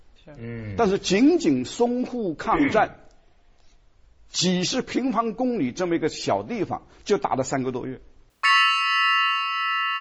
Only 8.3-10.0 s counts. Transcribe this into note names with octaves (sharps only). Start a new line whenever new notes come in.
C#6 E6 A6 B6 C#7 F7